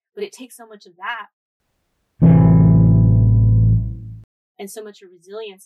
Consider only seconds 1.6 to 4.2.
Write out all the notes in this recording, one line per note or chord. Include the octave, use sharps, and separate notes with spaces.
A1 C3 E3 F#3